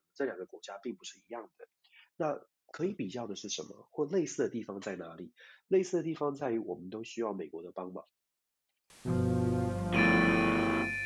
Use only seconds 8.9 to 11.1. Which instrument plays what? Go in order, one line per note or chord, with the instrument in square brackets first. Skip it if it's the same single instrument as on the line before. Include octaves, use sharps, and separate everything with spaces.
[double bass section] G1 F3 [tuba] B2
[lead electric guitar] E2 A2 [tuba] A3 [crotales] A6 D7 D#7